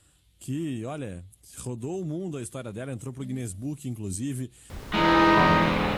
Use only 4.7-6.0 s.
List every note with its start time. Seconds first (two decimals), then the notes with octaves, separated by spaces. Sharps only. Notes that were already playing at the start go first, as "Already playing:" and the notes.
4.94 D2 E3 G#3 D#4 E4
5.37 E2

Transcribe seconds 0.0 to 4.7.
que, olha, rodou o mundo a história dela, entrou pro Guinness Book, inclusive,